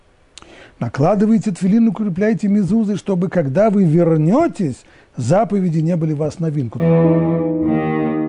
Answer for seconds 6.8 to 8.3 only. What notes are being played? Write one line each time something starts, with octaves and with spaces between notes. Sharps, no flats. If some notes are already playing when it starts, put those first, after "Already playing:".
Already playing: E2 E3
D#4
D#2 D#3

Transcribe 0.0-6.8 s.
Накладывайте тфилин, укрепляйте мезузы, чтобы когда вы вернетесь, заповеди не были вас новинку.